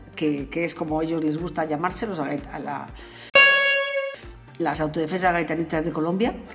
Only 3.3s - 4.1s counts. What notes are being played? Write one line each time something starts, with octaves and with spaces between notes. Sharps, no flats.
C#5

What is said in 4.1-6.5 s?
las autodefensas gaitanistas de Colombia,